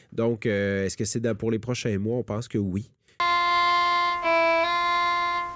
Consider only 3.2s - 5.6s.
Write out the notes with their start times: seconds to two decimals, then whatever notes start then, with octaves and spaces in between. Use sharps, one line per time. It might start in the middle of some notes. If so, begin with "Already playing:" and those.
Already playing: F4
4.24 E4
4.64 F4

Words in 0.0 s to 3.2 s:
Donc, euh, est-ce que c'est pour les prochains mois? On pense que oui.